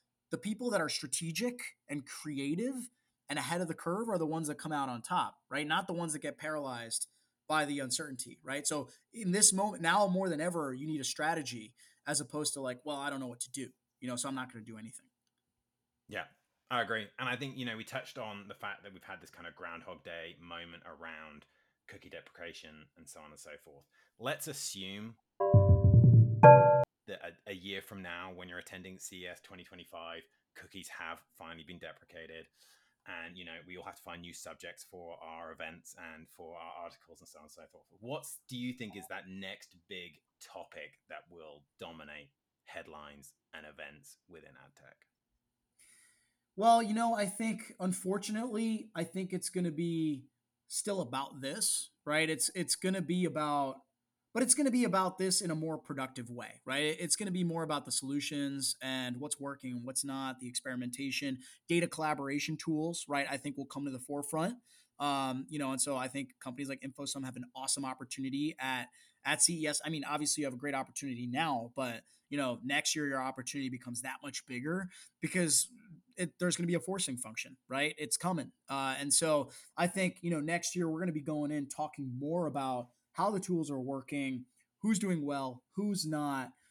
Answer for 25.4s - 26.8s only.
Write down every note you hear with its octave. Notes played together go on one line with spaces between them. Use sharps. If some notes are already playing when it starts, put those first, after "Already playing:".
Already playing: G4 D5 F5 B5
G2
F2
F2
A2
B2
A2
C3 B4 D5 A5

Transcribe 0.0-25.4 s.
the people that are strategic and creative and ahead of the curve are the ones that come out on top, right? Not the ones that get paralyzed by the uncertainty, right? So in this moment, now more than ever, you need a strategy as opposed to like, well, I don't know what to do, you know, so I'm not going to do anything. Yeah, I agree. And I think, you know, we touched on the fact that we've had this kind of Groundhog Day moment around cookie deprecation and so on and so forth. Let's assume